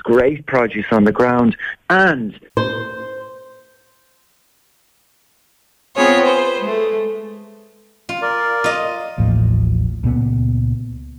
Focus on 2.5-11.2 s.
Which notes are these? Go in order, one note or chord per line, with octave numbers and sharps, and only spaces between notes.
C5
B3 C4 F4 G#4 C#5
B4 C5
G#3 A3
F4
A#4 D5
F4 D#5
A1 D#2 A2 F3
C#2 A#2 B3